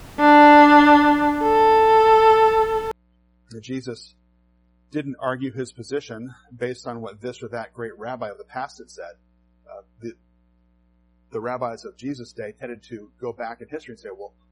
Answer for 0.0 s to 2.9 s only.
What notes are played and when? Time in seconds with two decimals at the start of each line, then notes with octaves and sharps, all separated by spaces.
0.20 D4
1.43 A4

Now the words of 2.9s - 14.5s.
That Jesus didn't argue his position based on what this or that great rabbi of the past had said. Uh, the, the rabbis of Jesus' day tended to go back in history and say, well,